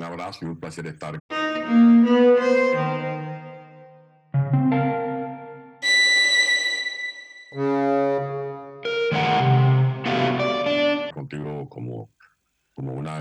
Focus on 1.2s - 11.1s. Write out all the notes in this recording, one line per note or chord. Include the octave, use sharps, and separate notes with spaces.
D#4
A#3
B3
C5
D#3
C#3
C4
A#4 F5 A5
B6
C#3
A#4
D#3 G#3 A4 C5 F#5 A#5
C3
B3 F#4 G4 A4 E5 F5
D5
D4